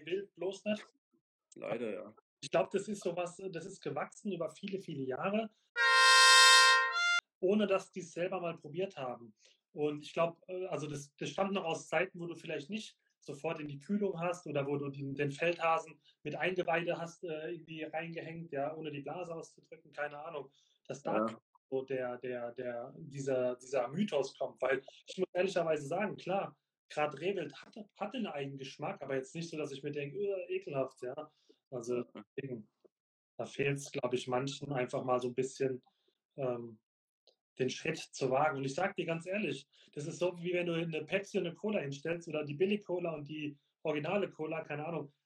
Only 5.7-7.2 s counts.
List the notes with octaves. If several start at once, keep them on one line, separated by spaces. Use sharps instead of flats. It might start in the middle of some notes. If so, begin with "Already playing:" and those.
A#4 C5
F5